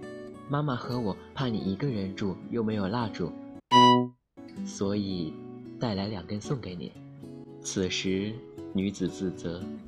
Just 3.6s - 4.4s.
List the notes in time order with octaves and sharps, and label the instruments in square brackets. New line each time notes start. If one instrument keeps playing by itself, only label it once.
[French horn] B2 [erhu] B5